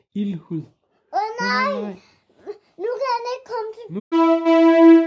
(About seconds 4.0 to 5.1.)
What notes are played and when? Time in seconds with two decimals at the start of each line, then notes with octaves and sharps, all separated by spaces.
4.12 E4
4.45 E4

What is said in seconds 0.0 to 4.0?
ildhud. Åh oh, nej. Nej. Nu kan han ikke komme tilbage.